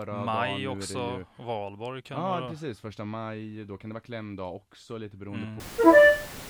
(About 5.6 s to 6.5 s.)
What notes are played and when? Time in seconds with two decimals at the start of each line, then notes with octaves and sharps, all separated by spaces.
5.76 A#4
5.83 E4
5.90 D5